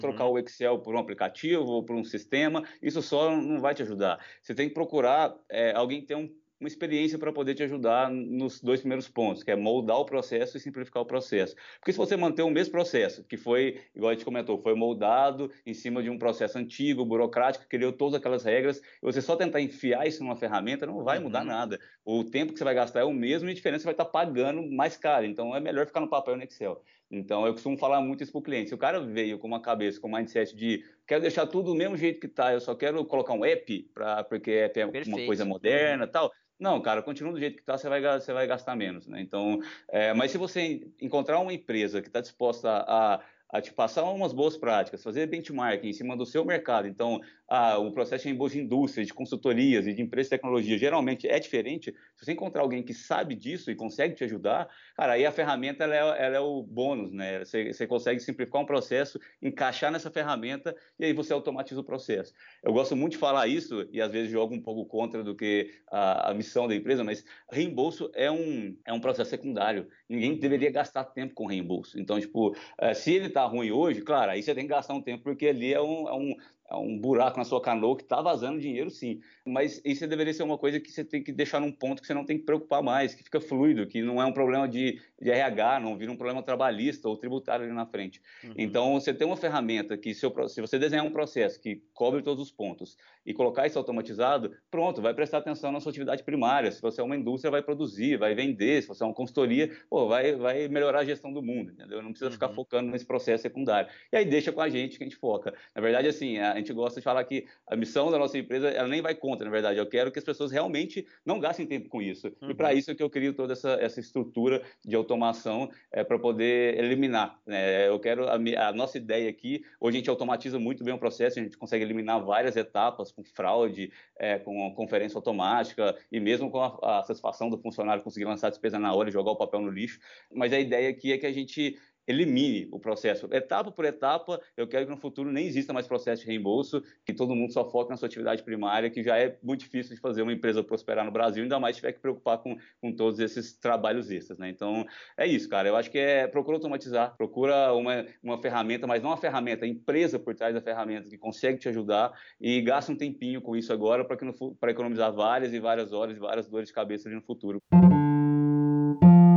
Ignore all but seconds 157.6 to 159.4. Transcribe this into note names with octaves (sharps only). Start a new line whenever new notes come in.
F3
F3
D3
F3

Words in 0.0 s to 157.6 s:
trocar o Excel por um aplicativo ou por um sistema, isso só não vai te ajudar. Você tem que procurar é, alguém que tem um uma experiência para poder te ajudar nos dois primeiros pontos, que é moldar o processo e simplificar o processo. Porque se você manter o mesmo processo, que foi, igual a gente comentou, foi moldado em cima de um processo antigo, burocrático, que criou todas aquelas regras, e você só tentar enfiar isso numa ferramenta, não vai mudar uhum. nada. O tempo que você vai gastar é o mesmo e a diferença você vai estar tá pagando mais caro. Então é melhor ficar no papel no Excel. Então eu costumo falar muito isso para o cliente. Se o cara veio com uma cabeça, com um mindset de quero deixar tudo do mesmo jeito que está, eu só quero colocar um app, pra, porque é uma coisa moderna tal não, cara, continua do jeito que está, você vai, você vai gastar menos, né? Então, é, mas se você encontrar uma empresa que está disposta a a te passar umas boas práticas, fazer benchmarking em cima do seu mercado. Então, ah, o processo de reembolso de indústria, de consultorias e de empresas de tecnologia geralmente é diferente. Se você encontrar alguém que sabe disso e consegue te ajudar, cara, aí a ferramenta ela é, ela é o bônus, né? Você, você, consegue simplificar um processo, encaixar nessa ferramenta e aí você automatiza o processo. Eu gosto muito de falar isso e às vezes jogo um pouco contra do que a, a missão da empresa, mas reembolso é um, é um processo secundário. Ninguém deveria gastar tempo com reembolso. Então, tipo, eh, se ele está ruim hoje, claro, aí você tem que gastar um tempo, porque ali é um, é um, um buraco na sua canoa que está vazando dinheiro, sim. Mas isso deveria ser uma coisa que você tem que deixar num ponto que você não tem que preocupar mais, que fica fluido, que não é um problema de, de RH, não vira um problema trabalhista ou tributário ali na frente. Uhum. Então, você tem uma ferramenta que, se, eu, se você desenhar um processo que cobre todos os pontos e colocar isso automatizado, pronto, vai prestar atenção na sua atividade primária. Se você é uma indústria, vai produzir, vai vender. Se você é uma consultoria, pô, vai, vai melhorar a gestão do mundo, entendeu? Não precisa uhum. ficar focando nesse processo secundário. E aí deixa com a gente que a gente foca. Na verdade, assim, a gente gosta de falar que a missão da nossa empresa, ela nem vai contra, na verdade. Eu quero que as pessoas realmente não gastem tempo com isso. Uhum. E para isso é que eu crio toda essa, essa estrutura de automação é, para poder eliminar. Né? Eu quero, a, a, nossa ideia aqui, hoje a gente automatiza muito bem o processo, a gente consegue eliminar várias etapas com fraude, é, com conferência automática e mesmo com a, a satisfação do funcionário conseguir lançar a despesa na hora e jogar o papel no lixo. Mas a ideia aqui é que a gente elimine o processo. Etapa por etapa, eu quero que no futuro nem exista mais processo de reembolso, que todo mundo só foque na sua atividade primária, que já é muito difícil de fazer uma empresa prosperar no Brasil, ainda mais se tiver que preocupar com, com todos esses trabalhos extras, né? Então, é isso, cara. Eu acho que é, procura automatizar, procura uma, uma ferramenta, mas não uma ferramenta, a empresa por trás da ferramenta que consegue te ajudar e gasta um tempinho com isso agora para economizar várias e várias horas e várias dores de cabeça ali no futuro